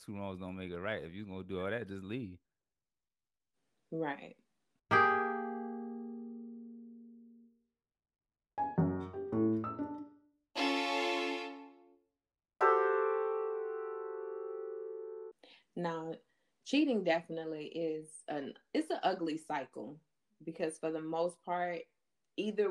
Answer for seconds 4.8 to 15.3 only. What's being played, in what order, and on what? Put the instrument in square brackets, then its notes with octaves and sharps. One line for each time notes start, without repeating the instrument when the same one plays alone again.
[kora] A#3 G4 G#4
[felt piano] G#5
F#2
G4
A2
E6
D4
[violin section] C#4 F4 A4
[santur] F#4 G4 A4 C5